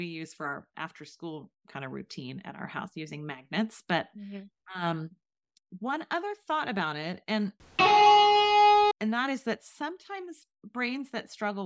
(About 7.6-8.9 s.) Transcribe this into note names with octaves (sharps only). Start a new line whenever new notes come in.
F#4
G#4